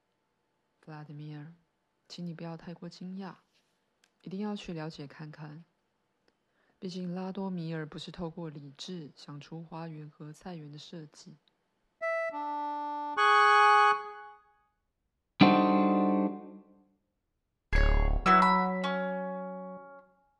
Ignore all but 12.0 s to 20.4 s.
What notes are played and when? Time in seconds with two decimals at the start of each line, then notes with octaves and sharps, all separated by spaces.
12.02 E5
12.33 D4
13.17 G#4 G#5 C#6 F#6
15.41 G3 D4 D#4 F#4 A4 C5
17.73 D1 G#4 C#5
18.26 F#3 B3 E4 E6
18.42 B5
18.84 C#4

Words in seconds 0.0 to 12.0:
弗拉德米尔，请你不要太过惊讶，一定要去了解看看。毕竟拉多米尔不是透过理智想出花园和菜园的设计，